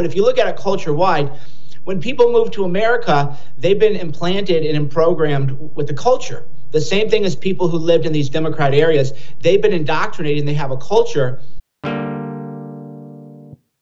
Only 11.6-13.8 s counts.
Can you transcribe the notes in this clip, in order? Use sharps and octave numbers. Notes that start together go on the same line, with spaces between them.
D3 G3 A#3